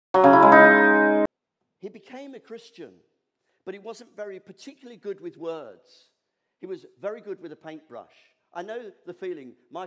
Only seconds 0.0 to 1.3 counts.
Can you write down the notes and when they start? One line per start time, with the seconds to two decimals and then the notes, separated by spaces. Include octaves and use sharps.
0.14 F#3
0.24 C#3
0.33 E4
0.42 G#3
0.52 D#4